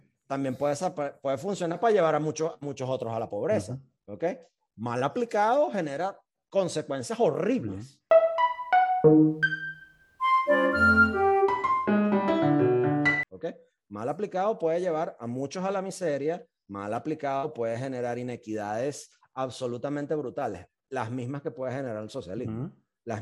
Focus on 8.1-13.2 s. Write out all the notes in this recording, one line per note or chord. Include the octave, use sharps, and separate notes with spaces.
E5
B5
F#5
D#3
G6
C6
G3 C#4 E4 F4 C5 D5
F2 A3 F6
G4
B5
C6
G#3
G3
E4
D3
B2
D3
B6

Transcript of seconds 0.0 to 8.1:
también puede, puede funcionar para llevar a muchos, muchos otros a la pobreza. Ok, mal aplicado genera consecuencias horribles.